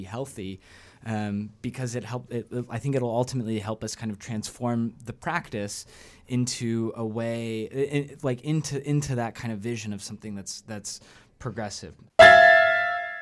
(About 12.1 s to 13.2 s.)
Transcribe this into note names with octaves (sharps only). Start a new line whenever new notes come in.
E5 F5 G#6 A6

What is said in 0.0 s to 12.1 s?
healthy um, because it help. It, I think it'll ultimately help us kind of transform the practice into a way in, like into into that kind of vision of something that's that's progressive.